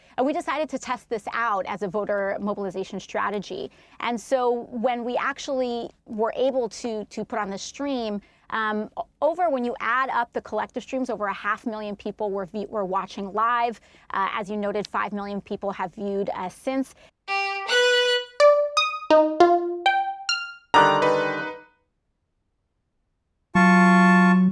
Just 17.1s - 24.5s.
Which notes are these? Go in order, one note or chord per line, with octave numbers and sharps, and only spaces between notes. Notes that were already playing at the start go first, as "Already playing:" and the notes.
G4
B4 F#6
D5
D#6
D#4
F4
G5
F6
D3 D#3 G3 A#5 D6 F#6
D#4 B4
F#3 F4 A5 C#6